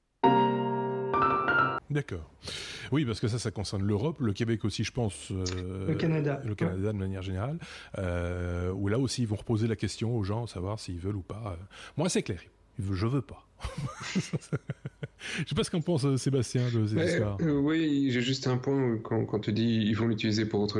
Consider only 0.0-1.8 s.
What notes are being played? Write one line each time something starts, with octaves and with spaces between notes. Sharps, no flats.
C3 G3 A#3 A#5
D6
E6
D6
F6
E6